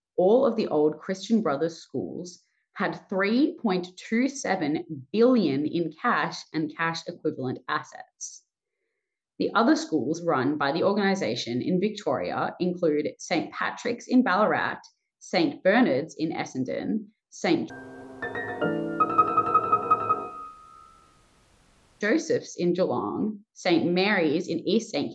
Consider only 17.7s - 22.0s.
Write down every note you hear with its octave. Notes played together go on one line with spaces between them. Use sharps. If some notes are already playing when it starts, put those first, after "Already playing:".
Already playing: C3 G6
A6
A#6
A6
E3 A3 D4 F6
D#6
E6
D#6
E6
D#6
E6
D#6
E6
D#6
E6
D#6
E6
D#6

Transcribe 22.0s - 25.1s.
Joseph's in Geelong, St. Mary's in East St.